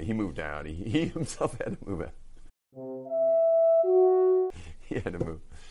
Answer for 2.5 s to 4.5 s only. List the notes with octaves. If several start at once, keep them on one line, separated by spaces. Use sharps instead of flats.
C3
E5
F#4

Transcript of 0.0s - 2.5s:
He moved out. He, he himself had to move out.